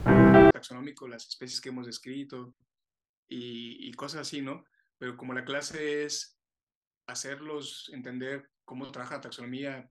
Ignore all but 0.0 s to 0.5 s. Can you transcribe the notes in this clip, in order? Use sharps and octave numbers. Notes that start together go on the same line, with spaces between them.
C2 C3 E3
E4 G4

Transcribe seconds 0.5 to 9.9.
taxonómico, las especies que hemos descrito y, y cosas así, ¿no? Pero como la clase es hacerlos entender cómo trabaja la taxonomía